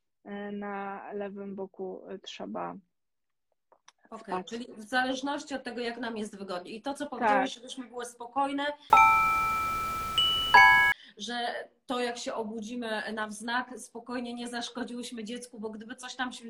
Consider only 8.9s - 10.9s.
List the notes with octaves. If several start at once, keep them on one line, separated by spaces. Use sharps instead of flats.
G5 A5 E6 D7
F#7
G5 A5 B5 G#6 C#7